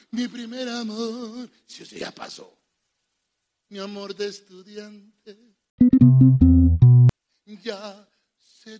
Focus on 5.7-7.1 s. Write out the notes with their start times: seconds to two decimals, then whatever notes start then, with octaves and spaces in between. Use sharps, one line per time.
5.81 B3
5.93 C4
6.01 C3 B3
6.21 C4
6.41 E2 C4
6.82 B2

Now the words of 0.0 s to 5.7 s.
mi primer amor? Si usted ya pasó, mi amor de estudiante,